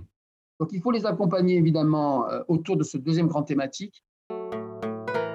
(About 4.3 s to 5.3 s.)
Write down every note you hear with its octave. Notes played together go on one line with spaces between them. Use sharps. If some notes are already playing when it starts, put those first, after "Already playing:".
Already playing: F#3 A3 A4
A2
A2
B4
E3 A#4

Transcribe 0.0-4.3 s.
Mmh. Donc il faut les accompagner évidemment euh, autour de ce deuxième grand thématique